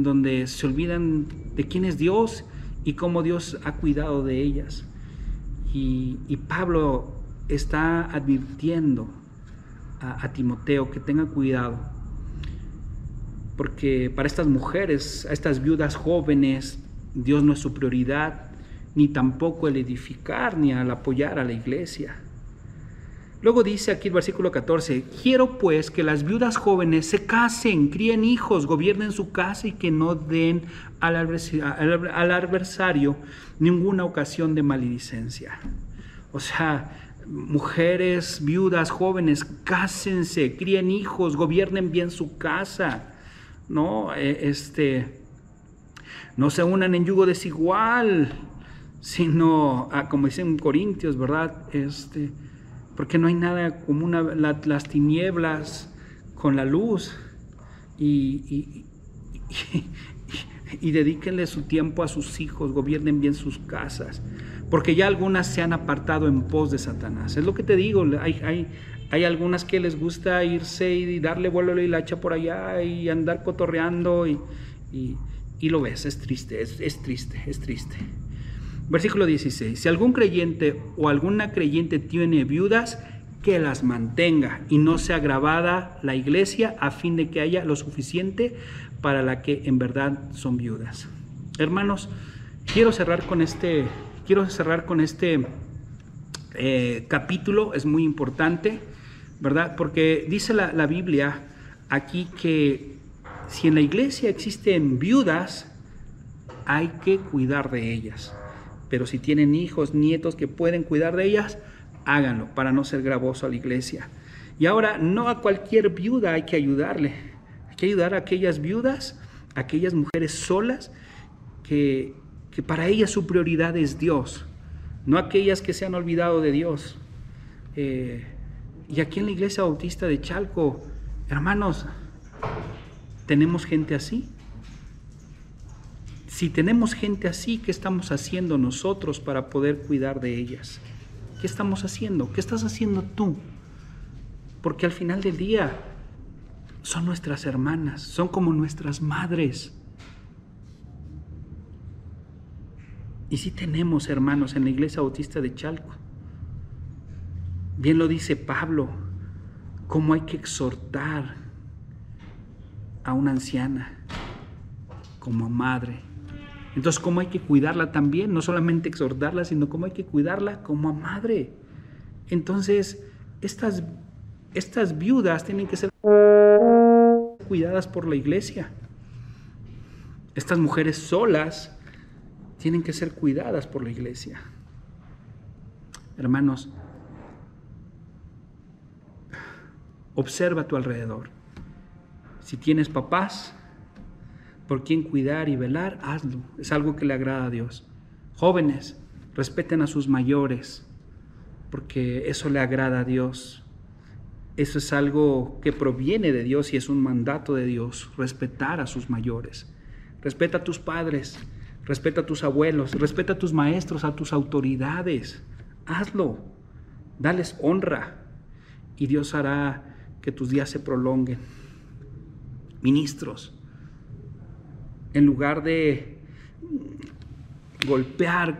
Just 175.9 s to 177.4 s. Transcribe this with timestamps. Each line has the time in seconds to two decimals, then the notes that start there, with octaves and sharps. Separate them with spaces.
176.05 G#3
176.59 A#3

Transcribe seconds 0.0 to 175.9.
donde se olvidan de quién es Dios y cómo Dios ha cuidado de ellas. Y, Pablo está advirtiendo a Timoteo que tenga cuidado porque para estas mujeres, a estas viudas jóvenes, Dios no es su prioridad, ni tampoco el edificar, ni al apoyar a la iglesia. Luego dice aquí el versículo 14, quiero pues que las viudas jóvenes se casen, críen hijos, gobiernen su casa y que no den al adversario ninguna ocasión de maledicencia. O sea, mujeres, viudas, jóvenes, cásense, críen hijos, gobiernen bien su casa. ¿no? E, este, no se unan en yugo desigual, sino, ah, como dicen Corintios, ¿verdad? Este, porque no hay nada como una, las tinieblas con la luz y, y, dedíquenle su tiempo a sus hijos, gobiernen bien sus casas, porque ya algunas se han apartado en pos de Satanás. Es lo que te digo, hay, hay, hay algunas que les gusta irse y darle vuelo y la hacha por allá y andar cotorreando y, y, lo ves, es triste, es triste, es triste. Versículo 16, si algún creyente o alguna creyente tiene viudas, que las mantenga y no sea grabada la iglesia a fin de que haya lo suficiente para la que en verdad son viudas. Hermanos, quiero cerrar con este, quiero cerrar con este eh, capítulo, es muy importante. ¿verdad? Porque dice la, Biblia aquí que si en la iglesia existen viudas, hay que cuidar de ellas. Pero si tienen hijos, nietos que pueden cuidar de ellas, háganlo para no ser gravoso a la iglesia. Y ahora no a cualquier viuda hay que ayudarle. Hay que ayudar a aquellas viudas, a aquellas mujeres solas que, que para ellas su prioridad es Dios, no aquellas que se han olvidado de Dios. Eh, y aquí en la iglesia bautista de Chalco, hermanos, ¿tenemos gente así? Si tenemos gente así, ¿qué estamos haciendo nosotros para poder cuidar de ellas? ¿Qué estamos haciendo? ¿Qué estás haciendo tú? Porque al final del día son nuestras hermanas, son como nuestras madres. Y sí tenemos hermanos en la iglesia bautista de Chalco. Bien lo dice Pablo, cómo hay que exhortar a una anciana como madre. Entonces, cómo hay que cuidarla también, no solamente exhortarla, sino cómo hay que cuidarla como a madre. Entonces, estas, estas viudas tienen que ser